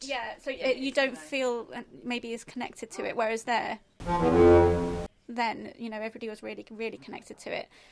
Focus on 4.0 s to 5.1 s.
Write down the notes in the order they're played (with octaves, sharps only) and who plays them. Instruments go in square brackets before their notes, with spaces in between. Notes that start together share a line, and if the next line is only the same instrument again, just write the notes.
[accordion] F3
E2
F2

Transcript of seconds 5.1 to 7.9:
then you know everybody was really really connected to it